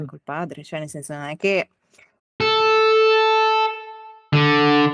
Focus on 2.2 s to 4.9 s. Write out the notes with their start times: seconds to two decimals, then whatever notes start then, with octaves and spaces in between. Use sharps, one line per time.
2.41 A4
4.33 D3